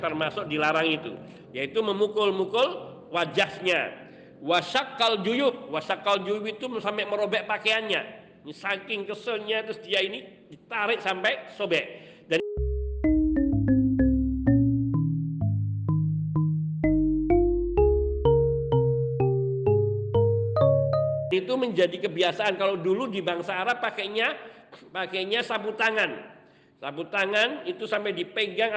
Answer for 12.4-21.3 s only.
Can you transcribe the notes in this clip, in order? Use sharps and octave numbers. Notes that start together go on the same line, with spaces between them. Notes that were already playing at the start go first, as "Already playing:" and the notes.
Already playing: G#4
C2
G#1 D#4
C#4
G#2
C4
C2 C4
A#2 C#4
D#3
G#2
D#3
D#3
G1 D#4
G1 F4
C#2 G#4
C#3 A#4
C3 A#4
C3 G4
G#2 G#4
G#2 A#4
D#5
C#3 C#5
D#5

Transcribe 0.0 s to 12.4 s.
termasuk dilarang itu, yaitu memukul-mukul wajahnya. Wasakal juyub, wasakal juyub itu sampai merobek pakaiannya. Ini saking keselnya terus dia ini ditarik sampai sobek dan